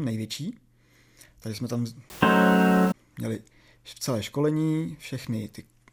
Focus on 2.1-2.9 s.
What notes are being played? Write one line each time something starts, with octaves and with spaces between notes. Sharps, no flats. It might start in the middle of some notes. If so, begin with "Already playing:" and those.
F#3 A3 C#4 D#4 C5